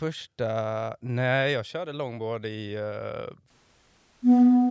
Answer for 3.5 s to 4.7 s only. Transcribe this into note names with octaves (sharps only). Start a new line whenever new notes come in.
B3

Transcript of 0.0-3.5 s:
första... Nej, jag körde longboard i, eh,